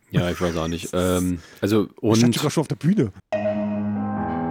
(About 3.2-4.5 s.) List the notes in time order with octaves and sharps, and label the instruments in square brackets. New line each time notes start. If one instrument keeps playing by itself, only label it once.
[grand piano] G#2 [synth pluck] D#5
[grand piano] G#2
G#2
C4
E2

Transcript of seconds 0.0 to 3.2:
Ja, ich weiß auch nicht. ähm, also Stand und sogar schon auf der Bühne.